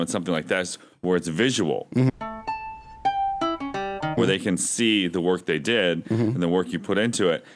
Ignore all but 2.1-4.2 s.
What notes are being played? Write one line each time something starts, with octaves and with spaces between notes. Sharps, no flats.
A3
A5
G5
E4
C#4
G3
D#3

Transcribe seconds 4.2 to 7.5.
where they can see the work they did and the work you put into it,